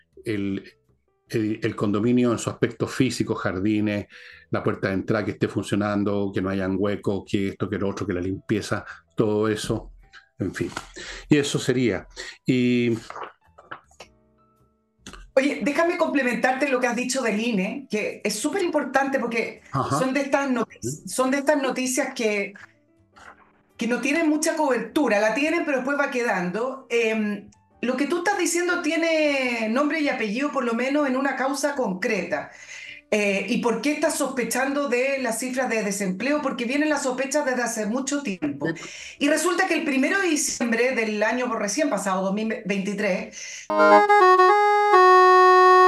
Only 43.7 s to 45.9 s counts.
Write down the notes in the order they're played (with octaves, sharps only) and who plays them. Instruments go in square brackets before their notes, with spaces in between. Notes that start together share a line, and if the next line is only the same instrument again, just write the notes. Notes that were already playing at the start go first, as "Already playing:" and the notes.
Already playing: [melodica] G#3 D#4
A#4
G#4
G#4
F#4
F#4
G#4
F#4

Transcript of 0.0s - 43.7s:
el, el, condominio en su aspecto físico, jardines, la puerta de entrada que esté funcionando, que no hayan huecos, que esto, que lo otro, que la limpieza, todo eso, en fin. Y eso sería. Y. Oye, déjame complementarte lo que has dicho del INE, que es súper importante porque son de, estas son de estas noticias que, que no tienen mucha cobertura, la tienen pero después va quedando. Em, lo que tú estás diciendo tiene nombre y apellido, por lo menos en una causa concreta. Eh, ¿Y por qué estás sospechando de las cifras de desempleo? Porque vienen las sospechas desde hace mucho tiempo. Y resulta que el primero de diciembre del año recién pasado, 2023,